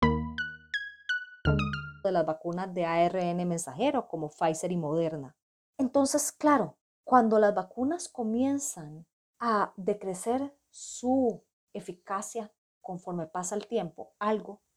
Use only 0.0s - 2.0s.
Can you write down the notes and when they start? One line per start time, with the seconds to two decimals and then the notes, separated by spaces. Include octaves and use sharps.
0.02 D#2 D#3 A#3 B5
0.38 F#6
0.74 G#6
1.09 F#6
1.45 D#2 D3 G#3 F6
1.59 D#6
1.73 F6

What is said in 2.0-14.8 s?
de las vacunas de ARN mensajero como Pfizer y Moderna. Entonces, claro, cuando las vacunas comienzan a decrecer su eficacia conforme pasa el tiempo, algo